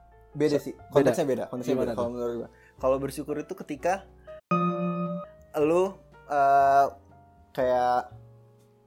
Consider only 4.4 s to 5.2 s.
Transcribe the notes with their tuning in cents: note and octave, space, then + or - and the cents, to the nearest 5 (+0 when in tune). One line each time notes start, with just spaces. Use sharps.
F3 +0 D5 +0 D#6 +0